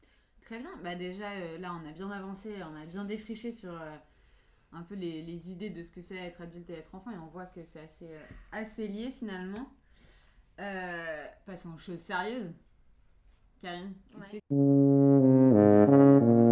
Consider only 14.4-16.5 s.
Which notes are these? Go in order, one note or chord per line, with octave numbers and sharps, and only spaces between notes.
C#3
C3
G#2
C#3
A#2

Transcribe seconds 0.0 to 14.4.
Très bien. Bah déjà, euh, là, on a bien avancé, on a bien défriché sur euh, un peu les, les idées de ce que c'est être adulte et être enfant, et on voit que c'est assez, euh, assez lié finalement. Euh, passons aux choses sérieuses. Karine, est-ce Ouais.